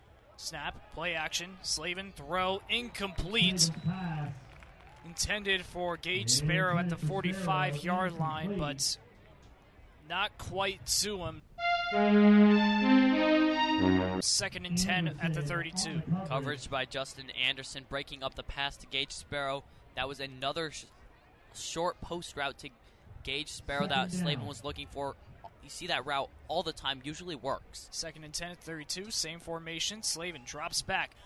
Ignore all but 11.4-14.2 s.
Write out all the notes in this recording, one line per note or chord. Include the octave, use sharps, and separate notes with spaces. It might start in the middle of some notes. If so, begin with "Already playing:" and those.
F5
G#3
A5
C4
D#4
A#5
F#2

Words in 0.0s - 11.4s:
Snap, play action. Slavin throw incomplete. Intended for Gage Sparrow at the 45 yard line, but not quite to him.